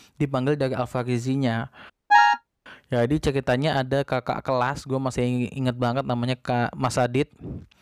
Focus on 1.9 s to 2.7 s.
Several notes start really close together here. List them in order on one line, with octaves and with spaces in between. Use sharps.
G#5 A#5 F6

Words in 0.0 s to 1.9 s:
dipanggil dari Al Farizinya